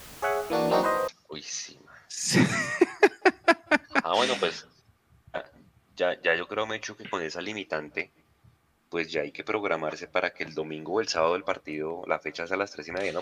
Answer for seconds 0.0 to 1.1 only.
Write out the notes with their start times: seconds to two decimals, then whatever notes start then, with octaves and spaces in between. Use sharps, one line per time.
0.22 G#4 C#5 E5 F#5 G#5
0.50 E3 A#3 D4 F#4
0.70 F#3 A#3 C4 D4 D#4 F#4
0.83 B4 C5 D#5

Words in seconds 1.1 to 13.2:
Uy, sí. ah, bueno, pues ya, ya yo creo, Mecho, que con esa limitante, pues ya hay que programarse para que el domingo o el sábado del partido, la fecha sea a las 3 y media, ¿no?